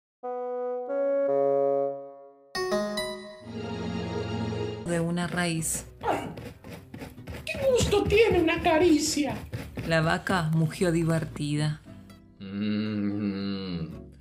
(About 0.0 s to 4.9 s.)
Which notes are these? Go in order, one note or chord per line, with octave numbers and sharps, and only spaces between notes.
B3
C#4
C#3
F#4
G#3
B5
F2 A2 A#3 G#4 A#5 F6